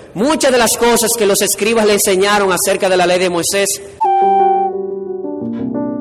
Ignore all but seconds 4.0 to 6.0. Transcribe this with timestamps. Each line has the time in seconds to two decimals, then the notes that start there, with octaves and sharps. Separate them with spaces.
4.01 A5
4.04 F#4 G5
4.21 G3
4.39 F#4
4.55 G3
4.72 G3
4.90 G3
5.07 F#4
5.24 D4
5.41 A#2
5.59 C2
5.74 D4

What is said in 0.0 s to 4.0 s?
Muchas de las cosas que los escribas le enseñaron acerca de la ley de Moisés